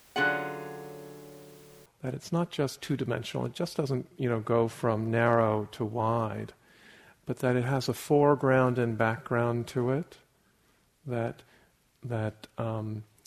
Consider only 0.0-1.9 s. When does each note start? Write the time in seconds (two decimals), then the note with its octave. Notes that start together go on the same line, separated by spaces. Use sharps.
0.16 D3 F#3 C#4 F4 G#4 F#5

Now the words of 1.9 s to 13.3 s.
that it's not just two dimensional, it just doesn't you know, go from narrow to wide, but that it has a foreground and background to it, that, that um,